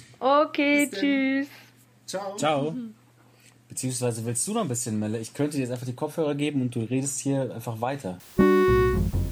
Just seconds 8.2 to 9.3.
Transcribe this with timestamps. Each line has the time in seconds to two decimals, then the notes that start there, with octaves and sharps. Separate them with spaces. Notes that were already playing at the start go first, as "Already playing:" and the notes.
8.39 G3 C#4 D4 F#4
8.68 B1 A2
8.93 G#1 F2 G#2
9.13 F#1 F2